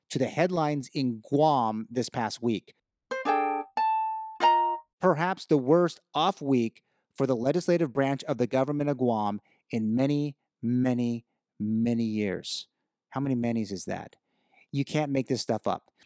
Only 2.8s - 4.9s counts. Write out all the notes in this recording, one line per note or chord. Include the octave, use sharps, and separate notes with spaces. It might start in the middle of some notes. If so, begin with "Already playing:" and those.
C5
D4 G#4 A4 G5
A5
F4 D#5 F5 A#5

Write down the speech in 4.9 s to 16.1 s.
Perhaps the worst off week for the legislative branch of the government of Guam in many, many, many years. How many many's is that? You can't make this stuff up.